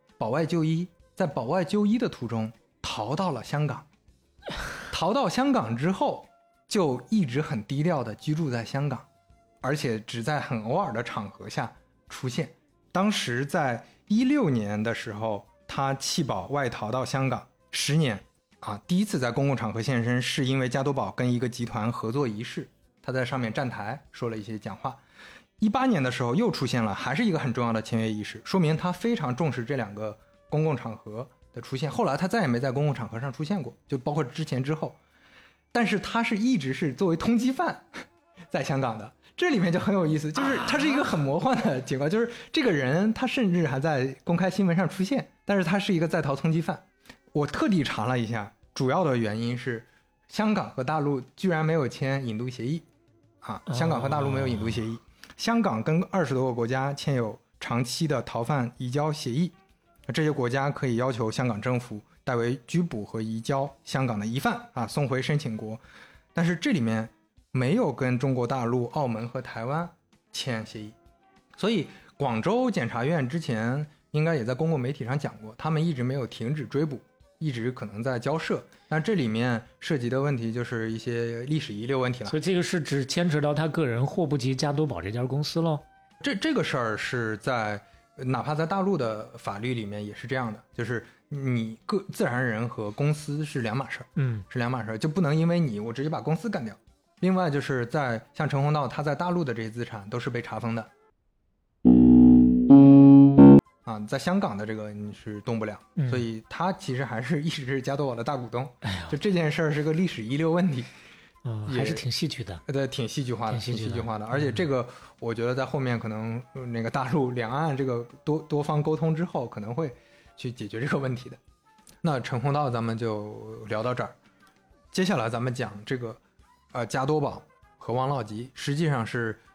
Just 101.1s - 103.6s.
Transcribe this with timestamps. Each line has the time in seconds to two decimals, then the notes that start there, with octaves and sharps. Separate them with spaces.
101.85 B1
102.69 C#3
103.37 C#2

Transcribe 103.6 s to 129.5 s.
啊，在香港的这个你是动不了，嗯所以他其实还是一直是加多宝的大股东。哎呀，就这件事儿是个历史遗留问题，嗯，还是挺戏剧的。呃，对，挺戏剧化的，挺戏剧化的。而且这个，我觉得在后面可能呃那个大陆两岸这个多多方沟通之后，可能会去解决这个问题的。那陈宏道咱们就聊到这儿，接下来咱们讲这个呃加多宝和王老吉，实际上是